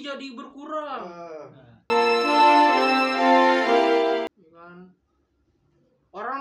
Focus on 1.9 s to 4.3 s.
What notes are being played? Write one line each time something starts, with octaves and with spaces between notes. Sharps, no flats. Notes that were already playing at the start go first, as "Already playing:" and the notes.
Already playing: A#3 F4 A4 E6
D4 F4 A4
C4 G4 E6
C4 F4 A4 F5
A#3 E4 G4